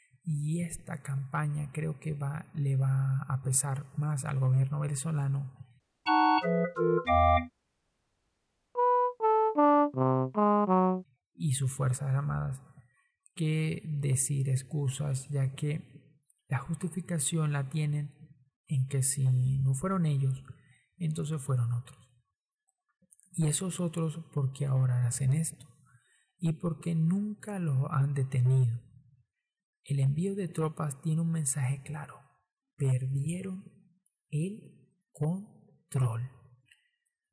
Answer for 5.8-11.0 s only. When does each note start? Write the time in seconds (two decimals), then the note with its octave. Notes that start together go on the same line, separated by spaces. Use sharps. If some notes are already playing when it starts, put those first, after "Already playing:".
6.07 D#4 F#5 A5 A#5 C#6 F#6
6.43 F3 G#4 B4 E5
6.77 E3 F4 A4 A#4
7.07 E2 D#5 F5 G5 D6
8.77 B4
9.22 A4
9.56 D4
9.96 C3
10.36 G#3
10.67 F#3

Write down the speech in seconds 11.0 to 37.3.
y sus Fuerzas Armadas que decir excusas, ya que la justificación la tienen en que si no fueron ellos, entonces fueron otros. Y esos otros porque ahora hacen esto y porque nunca lo han detenido el envío de tropas tiene un mensaje claro. Perdieron el control.